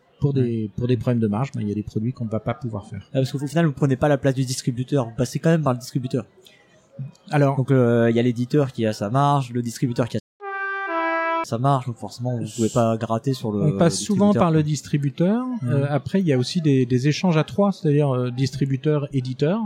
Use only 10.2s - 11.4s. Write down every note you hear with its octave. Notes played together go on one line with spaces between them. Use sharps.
G4
E4